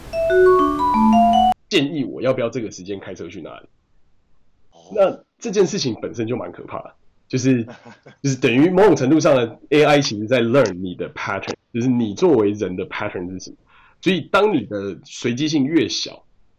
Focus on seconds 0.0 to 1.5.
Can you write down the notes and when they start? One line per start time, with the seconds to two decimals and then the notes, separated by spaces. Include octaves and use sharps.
0.13 E5
0.30 F#4
0.46 C#6
0.59 D4
0.79 B5
0.94 A3
1.13 F5
1.33 F#5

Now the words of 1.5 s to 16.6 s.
建议我要不要这个时间开车去哪里。那这件事情本身就蛮可怕的，就是 就是等于某种程度上的 AI 其实在 learn 你的 pattern，就是你作为人的 pattern 是什么。所以当你的随机性越小，